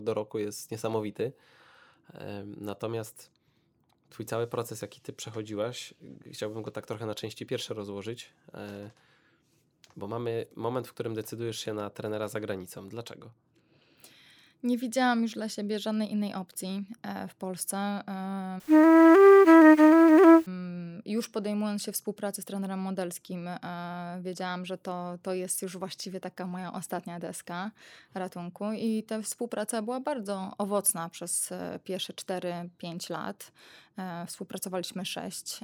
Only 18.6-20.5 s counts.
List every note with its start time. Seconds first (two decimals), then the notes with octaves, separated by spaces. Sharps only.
18.69 D#4
18.84 E4
19.15 G4
19.46 E4
19.62 D#4
19.77 D#4
19.92 E4
20.08 D#4
20.18 G4
20.24 E4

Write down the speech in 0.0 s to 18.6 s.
do roku jest niesamowity. E, Natomiast twój cały proces, jaki ty przechodziłaś, chciałbym go tak trochę na części pierwsze rozłożyć, e, bo mamy moment, w którym decydujesz się na trenera za granicą. Dlaczego? Nie widziałam już dla siebie żadnej innej opcji e, w Polsce.